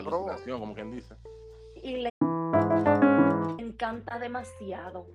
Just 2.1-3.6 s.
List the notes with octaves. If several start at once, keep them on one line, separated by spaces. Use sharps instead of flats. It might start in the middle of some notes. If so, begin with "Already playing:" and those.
E3
G#2 E4
E4
G#2 D4
C#4
E3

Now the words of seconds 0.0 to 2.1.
alucinación, como quien dice. Y le